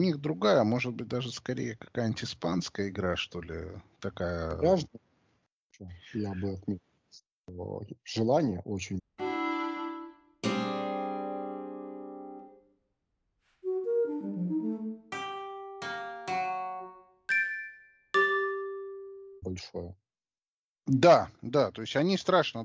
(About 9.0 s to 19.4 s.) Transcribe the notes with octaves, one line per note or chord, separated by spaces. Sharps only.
D4 E4 F#4
G3 C4 D4 G#4
F#4
A#4
D4
G3
F3
D#4
A3
G4
A#3
F#3
G6 A6 D7
G4 D6 A6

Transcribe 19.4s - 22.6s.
большое. Да, да, то есть они страшно